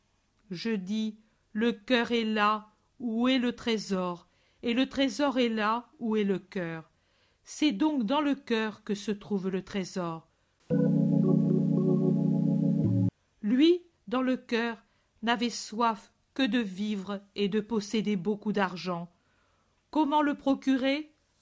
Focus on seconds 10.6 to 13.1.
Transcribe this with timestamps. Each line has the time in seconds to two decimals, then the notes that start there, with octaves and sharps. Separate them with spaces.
10.70 D#3 F#3 A3 C#4 B4
11.23 F#4
11.50 F#4
11.77 F#4
12.84 A2 F#3 C#4 E4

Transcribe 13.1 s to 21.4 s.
Lui, dans le cœur, n'avait soif que de vivre et de posséder beaucoup d'argent. Comment le procurer?